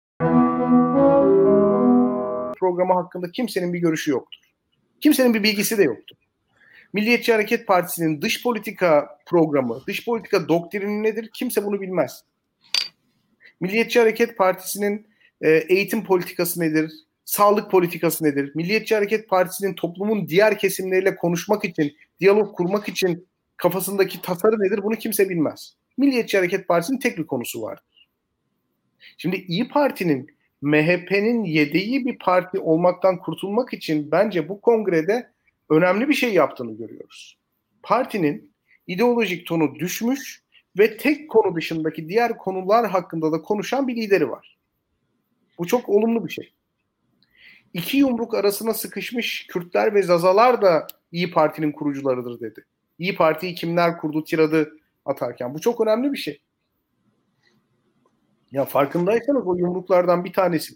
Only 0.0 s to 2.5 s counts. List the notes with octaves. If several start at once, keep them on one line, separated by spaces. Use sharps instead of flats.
E3 B3
B3
E3 C#4
G3
G#3
B3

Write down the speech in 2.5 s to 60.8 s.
programı hakkında kimsenin bir görüşü yoktur. Kimsenin bir bilgisi de yoktur. Milliyetçi Hareket Partisi'nin dış politika programı, dış politika doktrini nedir? Kimse bunu bilmez. Milliyetçi Hareket Partisi'nin e, eğitim politikası nedir? Sağlık politikası nedir? Milliyetçi Hareket Partisi'nin toplumun diğer kesimleriyle konuşmak için, diyalog kurmak için kafasındaki tasarı nedir? Bunu kimse bilmez. Milliyetçi Hareket Partisi'nin tek bir konusu var. Şimdi İyi Parti'nin MHP'nin yedeği bir parti olmaktan kurtulmak için bence bu kongrede önemli bir şey yaptığını görüyoruz. Partinin ideolojik tonu düşmüş ve tek konu dışındaki diğer konular hakkında da konuşan bir lideri var. Bu çok olumlu bir şey. İki yumruk arasına sıkışmış Kürtler ve Zazalar da İyi Parti'nin kurucularıdır dedi. İyi Parti'yi kimler kurdu tiradı atarken. Bu çok önemli bir şey. Ya farkındaysanız o yumruklardan bir tanesi